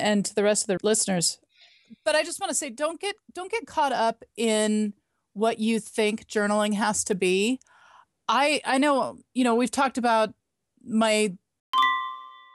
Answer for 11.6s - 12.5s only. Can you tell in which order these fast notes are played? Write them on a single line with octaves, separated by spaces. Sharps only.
C6 D6 B6